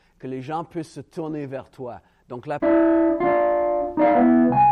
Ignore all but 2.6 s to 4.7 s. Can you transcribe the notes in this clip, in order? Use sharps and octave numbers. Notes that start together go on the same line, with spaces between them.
D4 E4
D4 F4
D#4 D5 F5
B3 E4
C2 G#5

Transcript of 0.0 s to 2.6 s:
que les gens puissent se tourner vers toi. Donc la